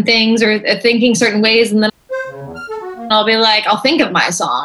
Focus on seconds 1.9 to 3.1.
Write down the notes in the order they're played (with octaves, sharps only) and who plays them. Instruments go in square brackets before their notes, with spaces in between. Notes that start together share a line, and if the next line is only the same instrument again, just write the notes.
[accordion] C5
C#3
E2
F6
A4
F#4
A#3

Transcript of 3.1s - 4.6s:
I'll be like, I'll think of my song